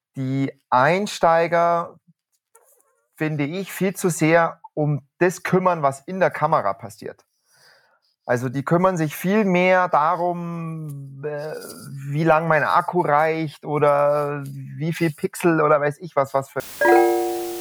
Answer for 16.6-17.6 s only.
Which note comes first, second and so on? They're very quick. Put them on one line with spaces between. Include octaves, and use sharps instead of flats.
D5 F4 F#5 A#4 G5